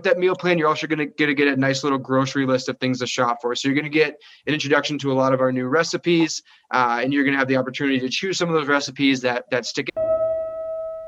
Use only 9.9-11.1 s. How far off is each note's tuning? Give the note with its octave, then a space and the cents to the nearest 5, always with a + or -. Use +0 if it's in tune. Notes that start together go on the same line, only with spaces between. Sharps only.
E5 -35